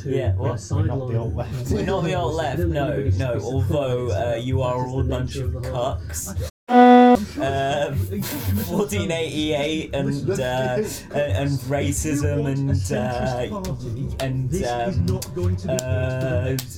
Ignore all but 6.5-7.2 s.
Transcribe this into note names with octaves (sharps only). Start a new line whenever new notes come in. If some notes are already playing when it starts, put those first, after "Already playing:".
B3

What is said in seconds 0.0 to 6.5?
Yeah, what? We're not the alt left. We're not the alt left, no, no. Although uh, you are all a bunch of cucks.